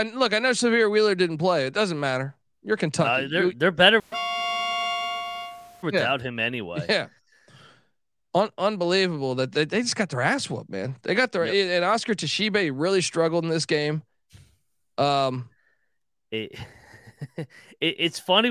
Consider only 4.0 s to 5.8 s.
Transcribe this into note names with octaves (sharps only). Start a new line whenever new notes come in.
F5 C#6